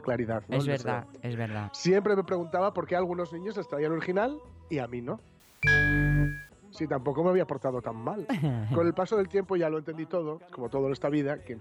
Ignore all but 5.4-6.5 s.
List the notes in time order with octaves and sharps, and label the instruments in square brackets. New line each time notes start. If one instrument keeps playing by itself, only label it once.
[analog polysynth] G1 D3 [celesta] G#6 D7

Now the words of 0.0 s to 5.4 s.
claridad. ¿no? Es verdad, es verdad. Siempre me preguntaba por qué algunos niños les traía el original y a mí no.